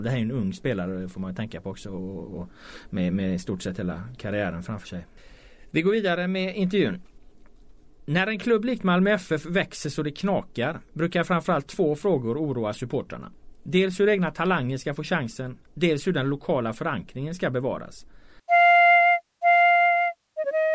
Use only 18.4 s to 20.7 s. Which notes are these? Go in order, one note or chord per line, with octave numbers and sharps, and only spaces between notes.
F5
F5
D#5
C#5
D#5